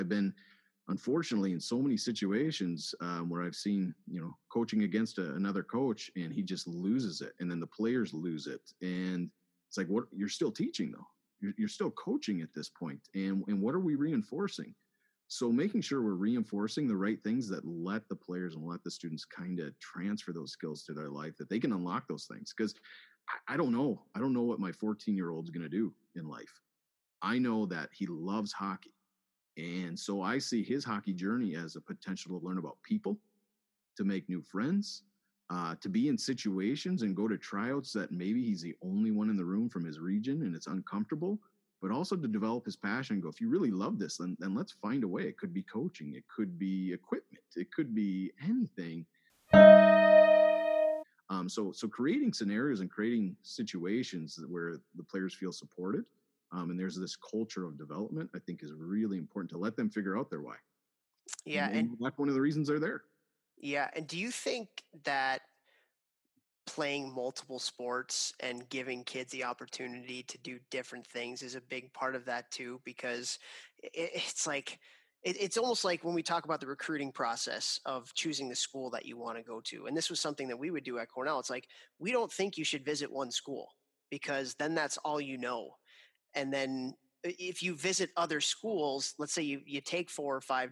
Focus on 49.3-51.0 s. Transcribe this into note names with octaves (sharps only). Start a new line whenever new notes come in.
G3 D#4 D#5 E5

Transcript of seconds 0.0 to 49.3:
I've been unfortunately in so many situations um, where i've seen you know coaching against a, another coach and he just loses it and then the players lose it and it's like what you're still teaching though. You're, you're still coaching at this point and and what are we reinforcing? So making sure we're reinforcing the right things that let the players and let the students kind of transfer those skills to their life that they can unlock those things because I, don't know. I don't know what my 14 year old's going to do in life. I know that he loves hockey and so i see his hockey journey as a potential to learn about people to make new friends uh, to be in situations and go to tryouts that maybe he's the only one in the room from his region and it's uncomfortable but also to develop his passion go, if you really love this, then, then let's find a way. It could be coaching, it could be equipment, it could be anything.